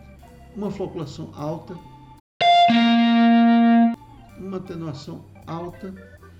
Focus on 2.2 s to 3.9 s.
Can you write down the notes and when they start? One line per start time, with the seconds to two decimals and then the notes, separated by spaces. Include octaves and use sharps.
2.42 F5
2.70 A#3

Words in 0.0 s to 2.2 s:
uma floculação alta,